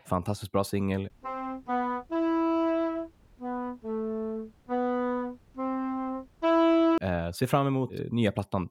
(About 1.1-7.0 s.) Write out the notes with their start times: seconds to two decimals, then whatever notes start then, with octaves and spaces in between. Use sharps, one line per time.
1.24 C4
1.67 B3
2.11 E4
3.39 B3
3.82 A3
4.69 B3
5.56 C4
6.42 E4